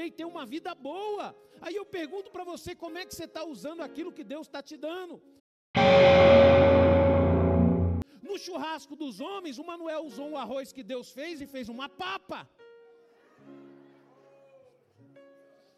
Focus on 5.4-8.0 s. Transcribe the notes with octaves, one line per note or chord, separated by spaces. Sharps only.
F2 A#3 G#4 C#5 G5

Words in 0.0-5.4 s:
e ter uma vida boa. Aí eu pergunto para você como é que você está usando aquilo que Deus está te dando.